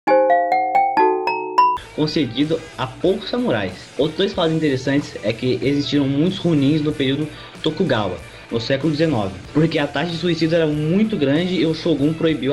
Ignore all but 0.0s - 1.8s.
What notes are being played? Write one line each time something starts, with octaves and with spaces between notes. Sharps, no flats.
D#4 G4 C5 G#5
F5
F#5
G5
D#4 F#4 A4 A5
A#5
B5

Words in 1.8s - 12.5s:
concedido a poucos samurais. Outros dois fatos interessantes é que existiram muitos runins no período Tokugawa, no século XIX, porque a taxa de suicídio era muito grande e o shogun proibiu